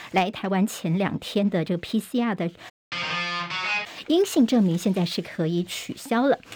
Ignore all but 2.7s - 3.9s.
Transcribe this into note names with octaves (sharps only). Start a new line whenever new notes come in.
F3
D#3
F3
F#3
G#3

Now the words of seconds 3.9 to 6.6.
阴性证明，现在是可以取消了。